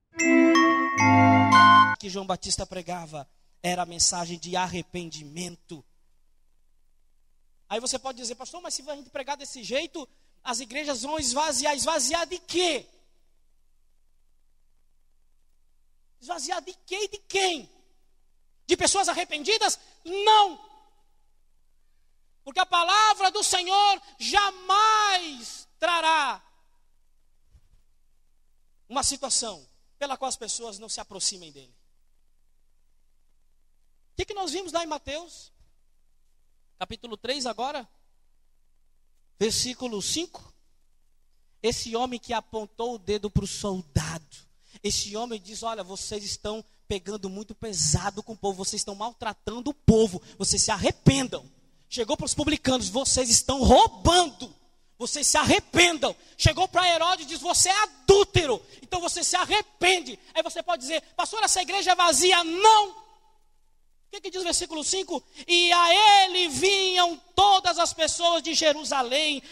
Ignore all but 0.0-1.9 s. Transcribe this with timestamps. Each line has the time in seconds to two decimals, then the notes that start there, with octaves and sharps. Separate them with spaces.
0.19 C4 E4 B6 C7 E7
0.55 C#6 A#6
0.98 G#2 C4 F5 A5 C7 C#7
1.52 C6 F#6 C#7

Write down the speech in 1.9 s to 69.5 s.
que João Batista pregava era a mensagem de arrependimento. Aí você pode dizer, pastor, mas se a gente pregar desse jeito, as igrejas vão esvaziar. Esvaziar de quê? Esvaziar de quê e de quem? De pessoas arrependidas? Não! Porque a palavra do Senhor jamais trará uma situação pela qual as pessoas não se aproximem dele. O que, que nós vimos lá em Mateus? Capítulo 3 agora, versículo 5. Esse homem que apontou o dedo para o soldado. Esse homem diz: Olha, vocês estão pegando muito pesado com o povo, vocês estão maltratando o povo, vocês se arrependam. Chegou para os publicanos: Vocês estão roubando vocês se arrependam. Chegou para Herodes e diz: Você é adúltero, então você se arrepende. Aí você pode dizer: Pastor, essa igreja é vazia. Não. Que, que diz o versículo 5? E a ele vinham todas as pessoas de Jerusalém,